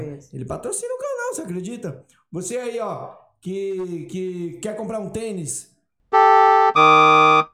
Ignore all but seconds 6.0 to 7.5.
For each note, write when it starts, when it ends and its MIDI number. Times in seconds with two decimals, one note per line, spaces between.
6.13 6.69 67
6.13 6.69 69
6.76 7.40 51
6.76 7.40 86
6.76 7.40 87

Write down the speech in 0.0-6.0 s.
Conheço. Ele patrocina o canal, você acredita? Você aí, ó, que, que quer comprar um tênis,